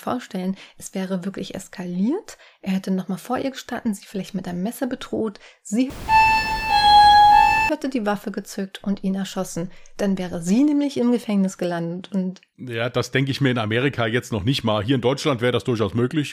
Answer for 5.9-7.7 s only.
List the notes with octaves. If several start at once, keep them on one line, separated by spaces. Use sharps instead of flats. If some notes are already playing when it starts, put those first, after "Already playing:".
A5
G#5
A5